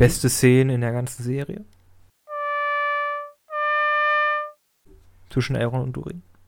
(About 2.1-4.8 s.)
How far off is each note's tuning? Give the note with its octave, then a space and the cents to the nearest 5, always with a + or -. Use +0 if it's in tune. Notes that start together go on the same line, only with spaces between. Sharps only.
D5 -15
D5 +30